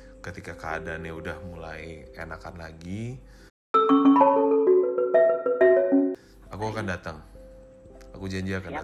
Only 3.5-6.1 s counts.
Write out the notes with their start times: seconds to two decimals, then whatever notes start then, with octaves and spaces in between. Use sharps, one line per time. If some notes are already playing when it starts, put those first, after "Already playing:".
3.74 A4 E6
3.89 C#4 C#6
4.05 C#4 C#6
4.16 B5
4.21 C#5 A5
4.36 A4
4.51 A4
4.67 F#4
4.83 B4
4.98 B4
5.14 B4 E5
5.29 B4
5.46 B4
5.61 F#4 E5
5.77 C#5
5.92 C#4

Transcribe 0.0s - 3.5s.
ketika keadaannya udah mulai enakan lagi